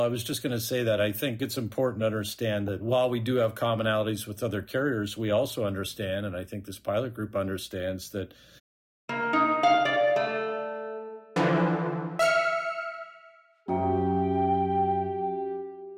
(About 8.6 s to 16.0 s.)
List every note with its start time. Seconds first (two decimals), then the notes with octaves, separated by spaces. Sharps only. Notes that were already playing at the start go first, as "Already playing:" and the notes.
9.09 A#3
9.33 D#4
9.63 F5
9.85 D5
10.16 A3
11.36 D3 E3 F3
12.19 E5 F6 C#7
13.68 F#2 C#4 F#4 G4 E5 G5